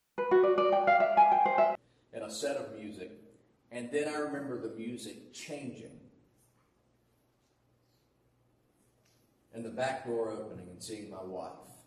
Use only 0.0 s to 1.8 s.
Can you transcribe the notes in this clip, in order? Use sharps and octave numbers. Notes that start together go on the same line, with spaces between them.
B4
F#4
D5
D5
G5
F5
E5
G#5
G5
C5
E5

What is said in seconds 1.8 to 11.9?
in a set of music. And then I remember the music changing. And the back door opening and seeing my wife,